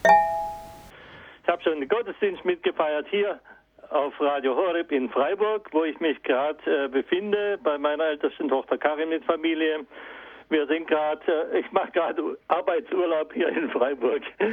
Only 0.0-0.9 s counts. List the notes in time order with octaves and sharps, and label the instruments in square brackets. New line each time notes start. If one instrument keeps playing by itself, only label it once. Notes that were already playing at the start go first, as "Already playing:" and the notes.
[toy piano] E5 G#5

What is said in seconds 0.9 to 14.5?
Ich habe schon den Gottesdienst mitgefeiert hier auf Radio Horeb in Freiburg, wo ich mich gerade äh, befinde, bei meiner ältesten Tochter Karin mit Familie. Wir sind gerade, äh, ich mache gerade Arbeitsurlaub hier in Freiburg.